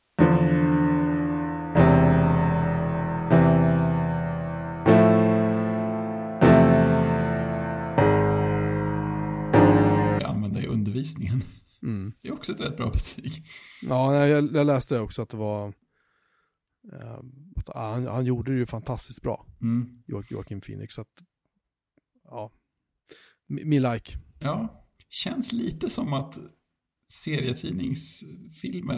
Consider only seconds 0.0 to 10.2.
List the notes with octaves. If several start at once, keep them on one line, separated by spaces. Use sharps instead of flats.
E2 D3 F3
E1 E2 C3
E2 C3 E3
A2 F3 A3 E4
E2 C3 F3 A3 E4
G#1 G#2 G#3
G#1 G#2 F3 G#3 D4